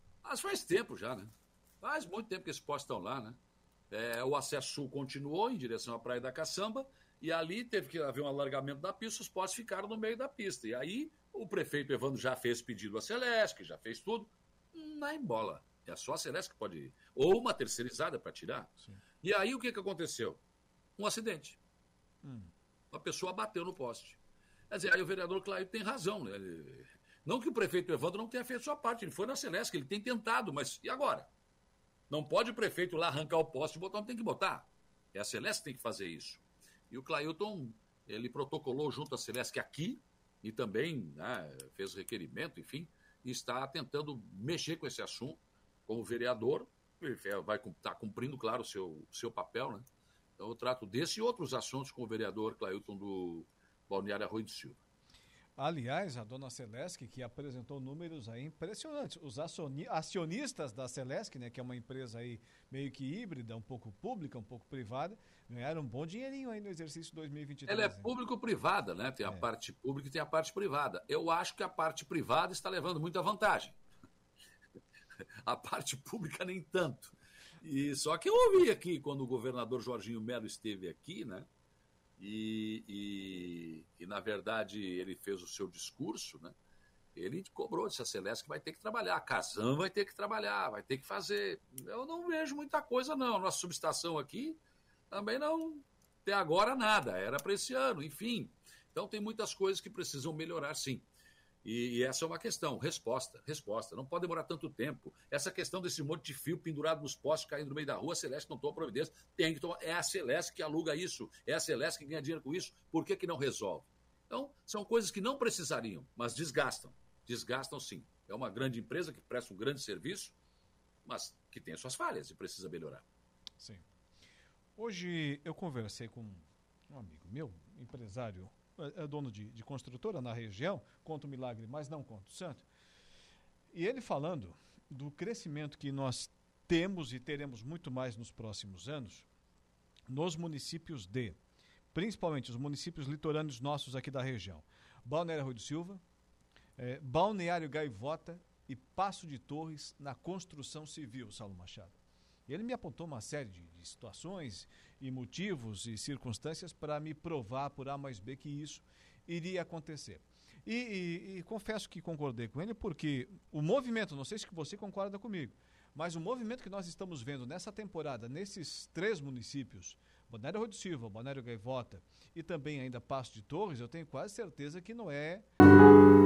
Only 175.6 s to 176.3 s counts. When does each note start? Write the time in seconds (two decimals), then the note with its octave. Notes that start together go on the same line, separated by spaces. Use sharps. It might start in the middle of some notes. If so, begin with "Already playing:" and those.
Already playing: G2 D3 F#4
175.79 G#4